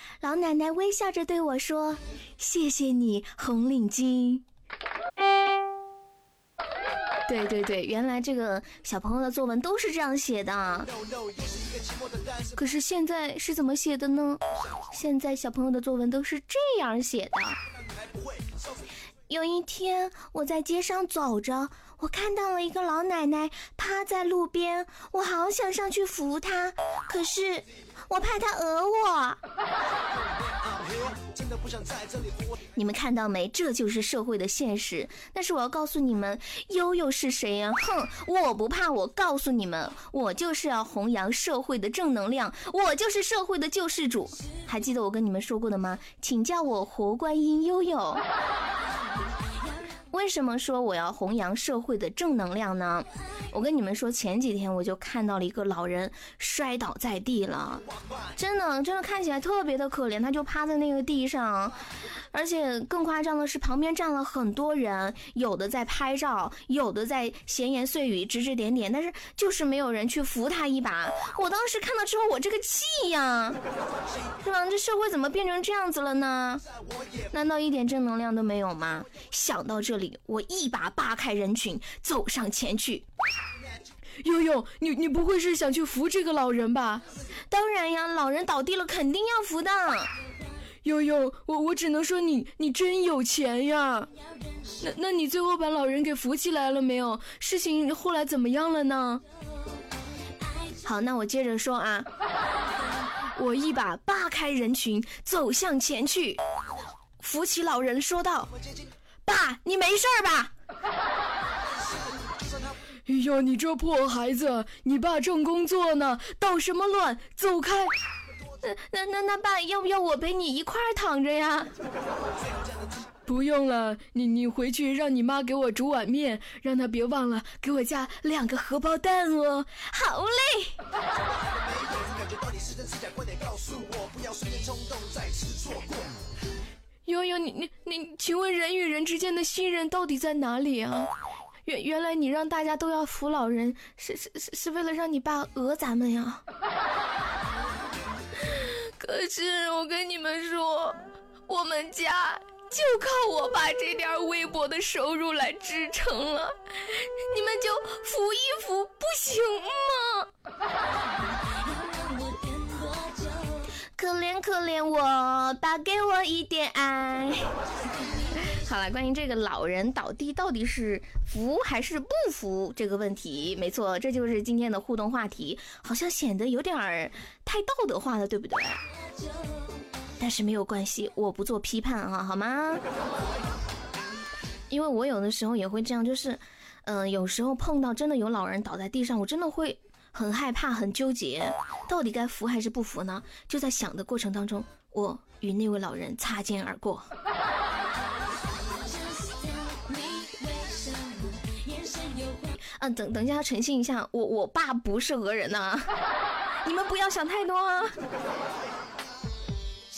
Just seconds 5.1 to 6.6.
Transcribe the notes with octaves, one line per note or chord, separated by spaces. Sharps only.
G4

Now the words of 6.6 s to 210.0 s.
对对对，原来这个小朋友的作文都是这样写的。可是现在是怎么写的呢？现在小朋友的作文都是这样写的。有一天，我在街上走着，我看到了一个老奶奶趴在路边，我好想上去扶她，可是我怕她讹我。真的不想在这里活。你们看到没？这就是社会的现实。但是我要告诉你们，悠悠是谁呀、哼，我不怕。我告诉你们，我就是要弘扬社会的正能量，我就是社会的救世主。还记得我跟你们说过的吗？请叫我活观音悠悠。为什么说我要弘扬社会的正能量呢？我跟你们说，前几天我就看到了一个老人摔倒在地了，真的真的看起来特别的可怜，他就趴在那个地上，而且更夸张的是，旁边站了很多人，有的在拍照，有的在闲言碎语、指指点点，但是就是没有人去扶他一把。我当时看到之后，我这个气呀，是吧？这社会怎么变成这样子了呢？难道一点正能量都没有吗？想到这里，我一把扒开人群，走上前去。悠悠，你你不会是想去扶这个老人吧？当然呀，老人倒地了，肯定要扶的。悠悠，我我只能说你你真有钱呀。那那你最后把老人给扶起来了没有？事情后来怎么样了呢？好，那我接着说啊。我一把扒开人群，走向前去，扶起老人，说道：“爸，你没事儿吧？”哎呦，你这破孩子，你爸正工作呢，捣什么乱？走开！那那那那爸，要不要我陪你一块儿躺着呀？不用了，你你回去让你妈给我煮碗面，让她别忘了给我加两个荷包蛋哦。好嘞。悠悠，你你你，请问人与人之间的信任到底在哪里啊？原原来你让大家都要扶老人，是是是是为了让你爸讹咱们呀？可是我跟你们说，我们家就靠我爸这点微薄的收入来支撑了，你们就扶一扶不行吗？可怜可怜我爸，给我一点爱。好了，关于这个老人倒地到底是扶还是不扶这个问题，没错，这就是今天的互动话题，好像显得有点儿太道德化了，对不对？但是没有关系，我不做批判啊，好吗？因为我有的时候也会这样，就是，嗯、有时候碰到真的有老人倒在地上，我真的会很害怕、很纠结，到底该扶还是不扶呢？就在想的过程当中，我与那位老人擦肩而过。啊，等等一下，澄清一下，我我爸不是讹人呐、你们不要想太多啊。